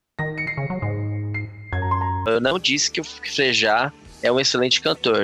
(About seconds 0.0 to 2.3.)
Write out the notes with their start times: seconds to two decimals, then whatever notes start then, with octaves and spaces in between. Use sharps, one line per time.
0.19 D#3 A#6
0.38 C#7
0.47 C7
0.57 C#3
0.70 F#3
0.82 G#2
1.34 C7
1.73 F#2 G#6
1.82 A#5
1.91 C6
2.01 A#5